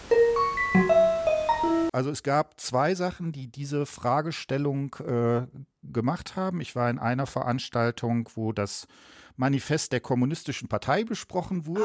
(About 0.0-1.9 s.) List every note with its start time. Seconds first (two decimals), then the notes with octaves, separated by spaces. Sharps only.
0.11 A#4
0.36 C#6
0.57 B6
0.75 F#3
0.89 E5
1.27 D#5
1.49 A#5
1.63 E4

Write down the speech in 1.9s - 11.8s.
Also es gab zwei Sachen, die diese Fragestellung äh, gemacht haben. Ich war in einer Veranstaltung, wo das Manifest der kommunistischen Partei besprochen wurde.